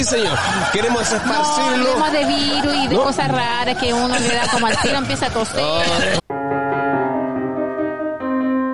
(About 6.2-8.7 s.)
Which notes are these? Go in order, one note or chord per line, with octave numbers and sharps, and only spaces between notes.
C#3
C#3
C#3
C3
D#4
C3
D#4
D#4
D#4
C4
C4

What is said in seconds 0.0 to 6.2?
señor. Queremos No, esparcirlo. hablemos de virus y de No. cosas raras que uno le da como al tiro, empieza a toser, Oh.